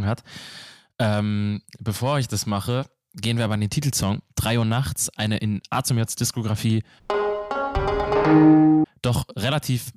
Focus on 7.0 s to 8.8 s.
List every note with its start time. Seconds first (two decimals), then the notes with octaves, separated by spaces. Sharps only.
7.10 G#3
7.51 C#4
7.75 C#3 G3
7.87 G#3
8.00 D3 G#3
8.07 C#3
8.12 D3 G#3
8.24 D#3 G#3